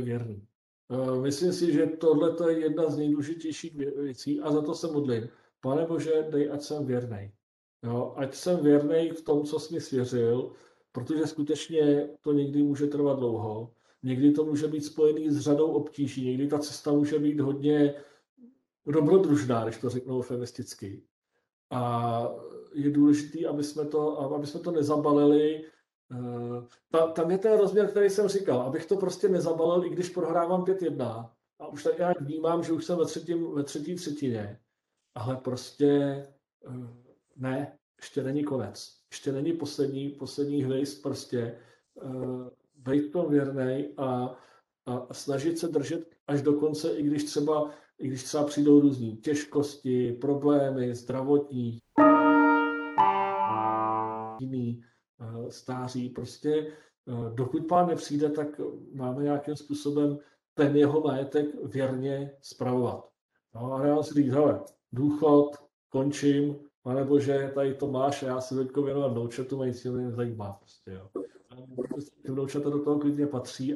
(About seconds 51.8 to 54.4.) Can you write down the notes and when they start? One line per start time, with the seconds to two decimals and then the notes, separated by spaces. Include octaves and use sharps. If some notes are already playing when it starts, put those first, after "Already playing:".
51.98 D4 A#4 D#5 D#6
52.98 G3 A5 B5
53.48 A2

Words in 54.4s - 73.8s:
jiný, stáří, prostě Eh, dokud pán nepřijde, tak máme nějakým způsobem ten jeho majetek věrně spravovat. No a já si říct, hele, důchod, končím, pane bože, tady to máš a já si teďko věnovat vnoučatu, mají cíl mě zajímá prostě, jo. Ty vnoučata do toho klidně patří,